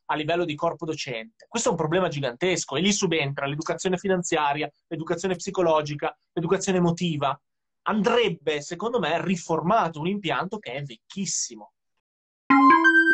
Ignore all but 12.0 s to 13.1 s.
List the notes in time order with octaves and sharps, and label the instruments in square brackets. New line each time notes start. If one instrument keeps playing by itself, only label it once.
[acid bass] C#4 [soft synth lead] C6
[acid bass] E4
[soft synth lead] G6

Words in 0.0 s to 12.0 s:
a livello di corpo docente? Questo è un problema gigantesco e lì subentra l'educazione finanziaria, l'educazione psicologica, l'educazione emotiva. Andrebbe, secondo me, riformato un impianto che è vecchissimo.